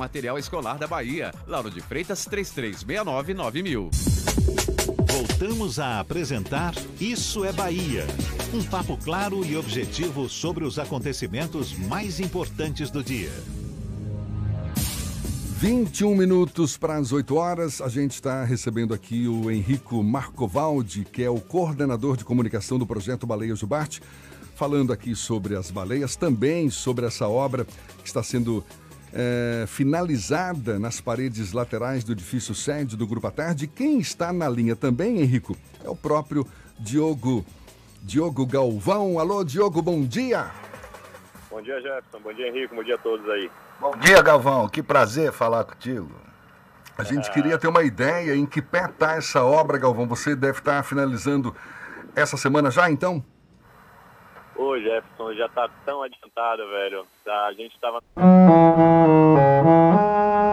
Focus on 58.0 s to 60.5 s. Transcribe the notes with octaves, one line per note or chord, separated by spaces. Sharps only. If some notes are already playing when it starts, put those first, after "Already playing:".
F#3
E3
E3
D#3
C#3
E3
G#3